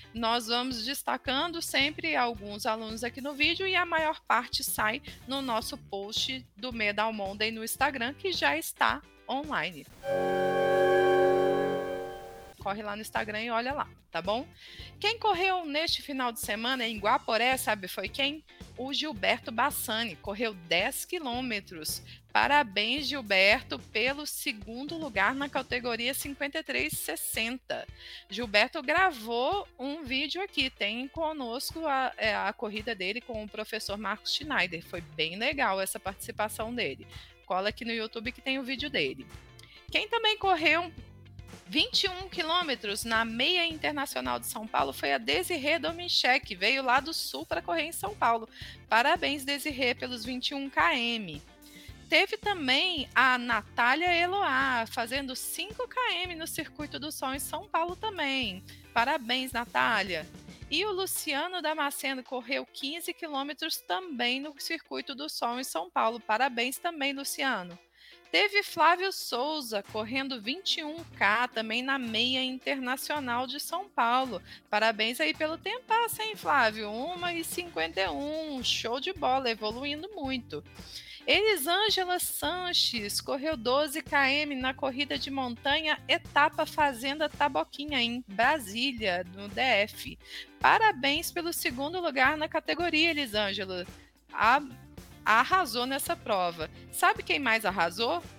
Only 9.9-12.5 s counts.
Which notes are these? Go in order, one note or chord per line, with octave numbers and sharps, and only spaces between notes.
F#2 C#3 C#5 D5 G5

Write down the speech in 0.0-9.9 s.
Nós vamos destacando sempre alguns alunos aqui no vídeo e a maior parte sai no nosso post do Medal Monday no Instagram, que já está online.